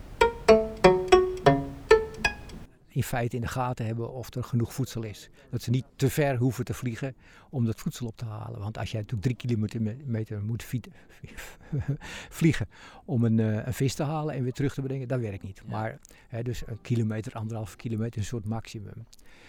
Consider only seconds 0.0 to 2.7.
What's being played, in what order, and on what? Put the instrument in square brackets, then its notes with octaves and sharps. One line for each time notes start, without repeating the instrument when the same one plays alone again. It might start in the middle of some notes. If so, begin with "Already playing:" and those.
[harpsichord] A#4
A3
F#3
F#4
C#3
A4
G#5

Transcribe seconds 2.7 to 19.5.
in feite in de gaten hebben of er genoeg voedsel is. Dat ze niet te ver hoeven te vliegen om dat voedsel op te halen. Want als jij natuurlijk drie kilometer me- meter moet vliegen om een, eh, een vis te halen en weer terug te brengen, dat werkt niet. Maar hè, dus een kilometer, anderhalf kilometer is een soort maximum.